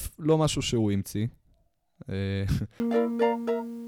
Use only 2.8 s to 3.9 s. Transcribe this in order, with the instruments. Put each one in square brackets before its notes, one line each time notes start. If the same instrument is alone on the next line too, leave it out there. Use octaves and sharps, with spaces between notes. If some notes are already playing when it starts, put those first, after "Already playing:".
Already playing: [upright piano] A#3
[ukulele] E4 A#4 D5 F5
A#4 D5 F5 A#5
A#4 E5 A#5